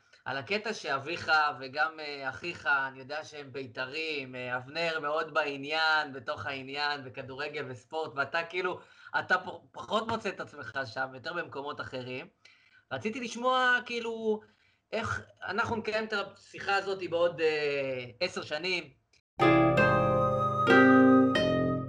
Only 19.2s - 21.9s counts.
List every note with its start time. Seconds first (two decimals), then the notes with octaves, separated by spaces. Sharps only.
19.39 A1 C3 E4 F4 G#4 D5 G5
19.77 G#2 C5 G5 C6 D#6
20.67 C4 G4 A#4
21.35 F1 D#5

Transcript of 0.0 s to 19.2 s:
על הקטע שאביך וגם אה, אחיך, אני יודע שהם בית"רים, אה, אבנר מאוד בעניין, בתוך העניין, בכדורגל וספורט, ואתה כאילו, אתה פחות מוצא את עצמך שם, יותר במקומות אחרים. רציתי לשמוע כאילו, איך אנחנו נקיים את השיחה הזאת בעוד אה, עשר שנים,